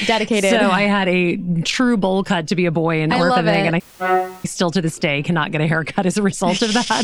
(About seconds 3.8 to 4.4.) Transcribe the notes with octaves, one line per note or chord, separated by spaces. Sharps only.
F#3